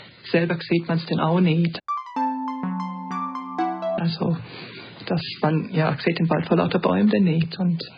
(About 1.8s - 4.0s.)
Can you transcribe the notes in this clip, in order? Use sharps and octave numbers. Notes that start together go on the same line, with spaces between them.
D6
C6
B5
C4 A5
C6
F#3
C6
F#3 D6
C6
E4 F#5
E5